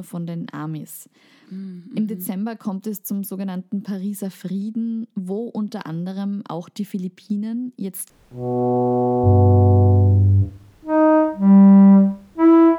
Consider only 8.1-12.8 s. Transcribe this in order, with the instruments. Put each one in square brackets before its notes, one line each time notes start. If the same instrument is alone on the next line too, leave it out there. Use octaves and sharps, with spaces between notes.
[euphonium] B2
[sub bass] G2
[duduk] D#4
G3
E4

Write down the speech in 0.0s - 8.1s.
von den Amis. Im Dezember kommt es zum sogenannten Pariser Frieden, wo unter anderem auch die Philippinen jetzt